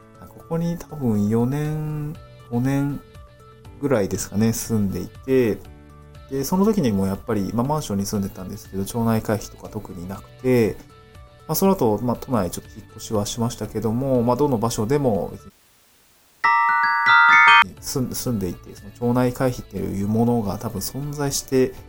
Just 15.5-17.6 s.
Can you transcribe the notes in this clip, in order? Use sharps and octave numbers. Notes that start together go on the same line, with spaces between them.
A#5 D6 E6 A#6 B6
F#6
G#6
A#5 D#6 F6 F#6 B6
D#6 A6 C7 C#7
A#5 D6 G6 D#7 G7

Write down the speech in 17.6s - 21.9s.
住んでいて、その町内会費っていうものが多分存在して